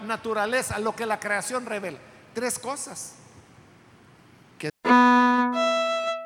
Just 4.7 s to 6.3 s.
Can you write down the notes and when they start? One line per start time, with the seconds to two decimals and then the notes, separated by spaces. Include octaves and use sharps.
4.86 B3
5.55 E5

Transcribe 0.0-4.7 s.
naturaleza, lo que la creación revela? Tres cosas. Que